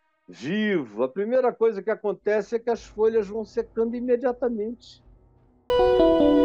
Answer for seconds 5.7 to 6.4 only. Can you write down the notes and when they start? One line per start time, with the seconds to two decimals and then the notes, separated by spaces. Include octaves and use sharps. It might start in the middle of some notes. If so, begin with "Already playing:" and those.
Already playing: B4
5.79 F#4
6.00 E4 B4
6.20 D4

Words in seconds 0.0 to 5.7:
vivo. A primeira coisa que acontece é que as folhas vão secando imediatamente.